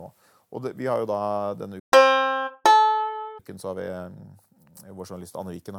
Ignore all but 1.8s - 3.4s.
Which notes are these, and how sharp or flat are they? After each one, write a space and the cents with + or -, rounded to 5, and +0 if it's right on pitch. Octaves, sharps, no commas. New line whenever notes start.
C4 +25
A4 -25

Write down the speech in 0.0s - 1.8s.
nå. Og det, vi har jo da, Denne